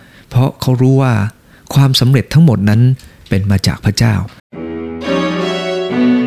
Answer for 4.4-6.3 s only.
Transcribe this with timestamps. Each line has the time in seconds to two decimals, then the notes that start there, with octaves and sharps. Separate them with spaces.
4.54 E2
5.03 F3 G3 C#4 D#4 C#5
5.38 F#4 C#5 E5
5.90 B2 A3 B3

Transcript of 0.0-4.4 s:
เพราะเขารู้ว่าความสำเร็จทั้งหมดนั้นเป็นมาจากพระเจ้า